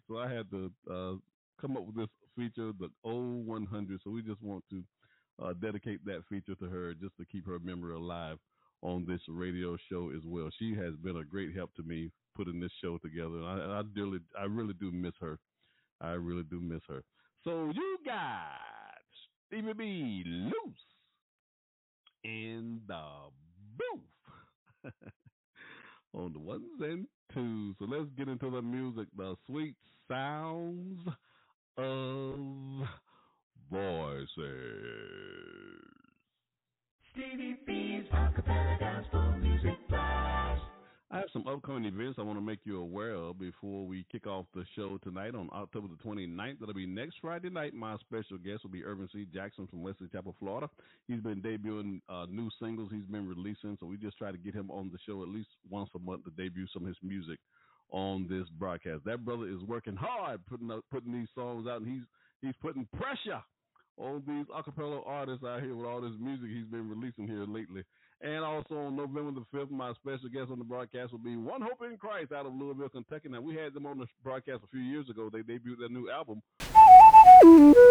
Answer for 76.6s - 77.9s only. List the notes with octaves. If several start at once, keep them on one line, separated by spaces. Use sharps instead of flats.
A5
F#5
A5
A5
F#5
E4
D4
B4